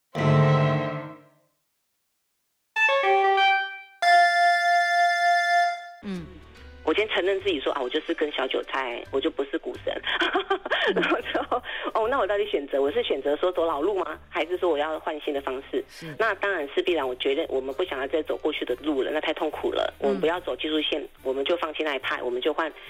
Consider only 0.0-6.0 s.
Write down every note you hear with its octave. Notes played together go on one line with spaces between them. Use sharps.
D2 G#2 D3 D#3 C5 E5
A5
C#5
G4
G4
G5
F5 A6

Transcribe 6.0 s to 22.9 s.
嗯。我先承认自己说啊，我就是跟小韭菜，我就不是股神。然 后那我到底选择，我是选择说走老路吗？还是说我要换新的方式？是那当然是必然。我觉得我们不想要再走过去的路了，那太痛苦了。我们不要走技术线，我们就放弃那一派，我们就换